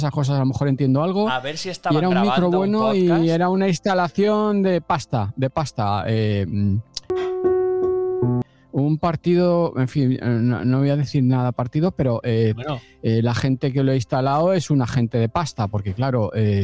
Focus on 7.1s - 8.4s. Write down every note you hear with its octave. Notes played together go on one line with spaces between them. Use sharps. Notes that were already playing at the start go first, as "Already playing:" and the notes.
Already playing: F#4
F#4
F#4
B2